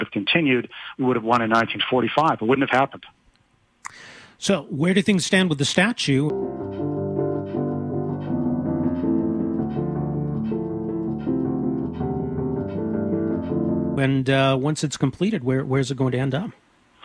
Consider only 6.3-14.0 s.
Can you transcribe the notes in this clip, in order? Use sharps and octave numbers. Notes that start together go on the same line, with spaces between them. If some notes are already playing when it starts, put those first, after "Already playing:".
Already playing: C2 C3 G3 C4 F4
C3 G3 C4 F4
G2
D3 G3 D4 F4
G2
D3 G3 D4 F4
G2
D3 G3 B3 F4
G2
D3 G3 B3 F4
G1
F2 E3 B3
G1
F2 E3 B3
F2
E3 A3 C4 E4
F2
E3 A3 C4 E4
D2
D3 F3
D2
D3 F3
A2
F3 A3 E4
A2
F3 A3 E4
D2
C3 F3 C4 E4
D2
C3 F3 C4 E4
E1
D2 C3
E1
D2 C3
G2
E3 A3
G2
E3 A3
F2
D3 F3 A3 E4
F2